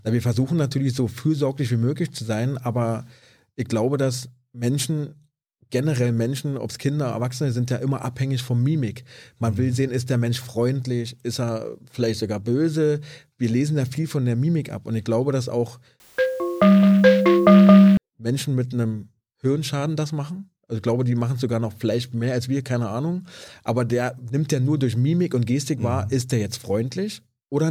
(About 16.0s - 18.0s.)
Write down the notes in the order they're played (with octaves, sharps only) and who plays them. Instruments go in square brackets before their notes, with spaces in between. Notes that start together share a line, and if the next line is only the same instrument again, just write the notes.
[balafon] C5
F4
G3
G3
C5
F4
G3
G3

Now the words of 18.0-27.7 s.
Menschen mit einem Hirnschaden das machen. Also ich glaube, die machen sogar noch vielleicht mehr als wir, keine Ahnung. Aber der nimmt ja nur durch Mimik und Gestik wahr, ist der jetzt freundlich oder